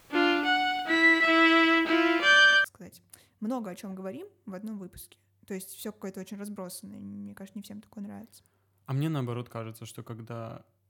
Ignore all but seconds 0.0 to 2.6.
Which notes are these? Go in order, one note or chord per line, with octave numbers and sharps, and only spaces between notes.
D4 F4
F#5
E4 B6
E4 E5
E4 F4
D5 G6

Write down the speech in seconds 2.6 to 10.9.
сказать, много о чем говорим в одном выпуске. То есть все какое-то очень разбросанное. Мне кажется, не всем такое нравится. А мне, наоборот, кажется, что когда